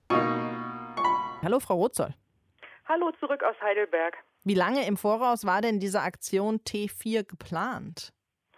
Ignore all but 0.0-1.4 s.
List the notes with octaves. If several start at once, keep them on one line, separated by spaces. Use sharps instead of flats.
B2 A#3 D#4 C#6
C#6
B5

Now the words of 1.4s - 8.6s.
Hallo, Frau Rutzoll. Hallo zurück aus Heidelberg. Wie lange im Voraus war denn diese Aktion T4 geplant?